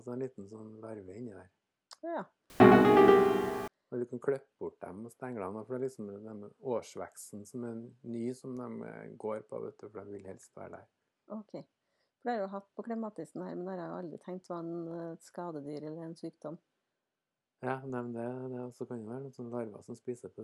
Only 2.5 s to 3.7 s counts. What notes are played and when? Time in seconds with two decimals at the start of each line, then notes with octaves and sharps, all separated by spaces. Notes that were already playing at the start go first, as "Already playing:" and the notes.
2.60 C2 B2 G#3 F#4
2.72 F#4
2.85 G#4
2.97 G4
3.08 G4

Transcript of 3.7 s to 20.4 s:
Og du kan klippe bort dem og stenglene. For det er liksom den årsveksten som er ny, som de går på, vet du, for de vil helst være der. Ok. For det har jeg jo hatt på klematisen her, men det har jeg aldri tenkt var en eh, skadedyr eller en sykdom. Ja, nei, men det, det også kan jo være noen sånne larver som spiser på